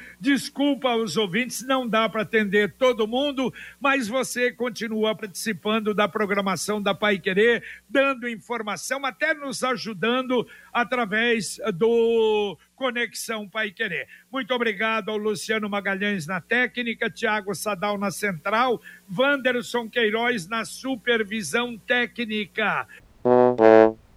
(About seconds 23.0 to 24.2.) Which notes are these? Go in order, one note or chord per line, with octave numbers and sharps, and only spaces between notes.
B2
A2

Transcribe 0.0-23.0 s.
Desculpa aos ouvintes, não dá para atender todo mundo, mas você continua participando da programação da Pai Querer, dando informação, até nos ajudando através do Conexão Pai Querer. Muito obrigado ao Luciano Magalhães na técnica, Tiago Sadal na central, Wanderson Queiroz na supervisão técnica.